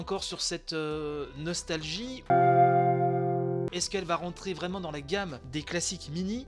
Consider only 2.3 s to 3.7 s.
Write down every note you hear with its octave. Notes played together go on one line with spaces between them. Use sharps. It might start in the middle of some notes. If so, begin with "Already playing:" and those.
Already playing: C3 F3 F5